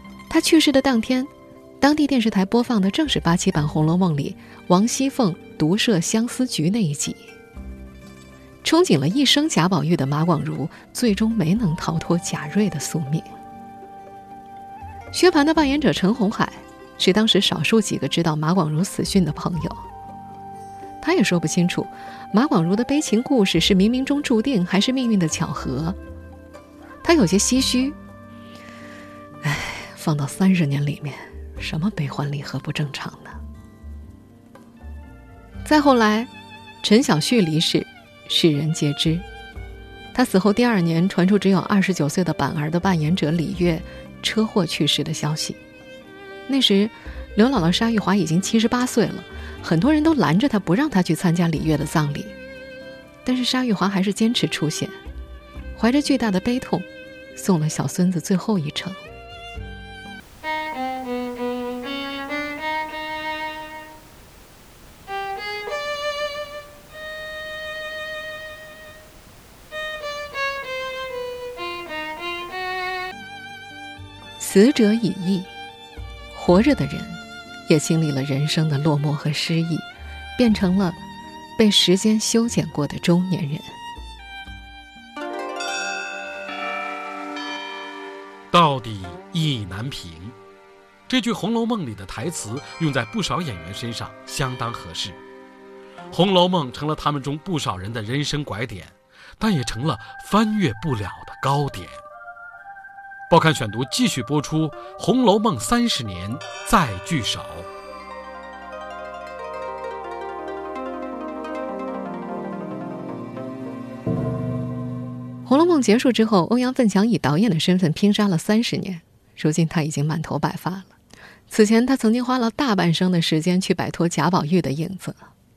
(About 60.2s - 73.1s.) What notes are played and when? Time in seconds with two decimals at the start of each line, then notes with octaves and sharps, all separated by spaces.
60.44 D#4
60.75 C4
61.05 B3
61.37 B3
61.83 C#4
62.29 D4
62.60 D#4
62.91 D#4
65.08 G4
65.39 G#4
65.69 D5
66.93 D#5
69.72 D#5
70.02 D5
70.34 C#5
70.65 C5
71.11 B4
71.58 F4
71.89 D#4
72.19 F4
72.51 F#4